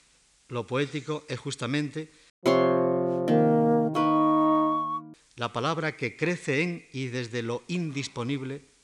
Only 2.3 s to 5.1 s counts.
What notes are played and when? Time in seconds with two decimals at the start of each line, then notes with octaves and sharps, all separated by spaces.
2.46 C3 F3 C#5 C6
3.28 D#3 A#3
3.95 A#3 D#4 B4 C#6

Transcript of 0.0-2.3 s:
Lo poético es justamente